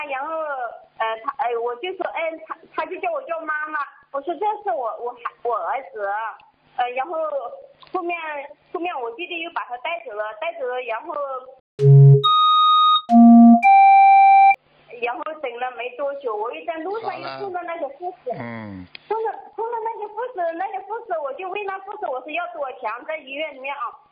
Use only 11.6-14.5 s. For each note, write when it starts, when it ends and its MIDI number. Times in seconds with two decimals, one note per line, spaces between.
11.81 12.13 49
12.24 12.95 87
13.11 13.53 58
13.63 14.50 79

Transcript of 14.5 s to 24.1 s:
然后等了没多久，我又在路上又碰到那个护士，嗯，碰到碰到那个护士，那个护士我就问那护士，我说要多少钱在医院里面啊？